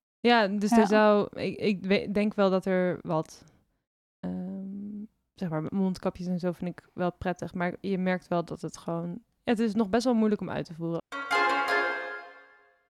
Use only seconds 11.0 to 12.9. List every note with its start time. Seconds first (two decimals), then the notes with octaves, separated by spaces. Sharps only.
11.12 C#4
11.31 F4 G#4 C5
11.49 C#4
11.68 F4 G#4 C5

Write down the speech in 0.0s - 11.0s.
Ja, dus Ja. er zou. Ik, ik denk wel dat er wat. ehm, zeg maar, mondkapjes en zo vind ik wel prettig. Maar je merkt wel dat het gewoon. ja, het is nog best wel moeilijk om uit te voeren.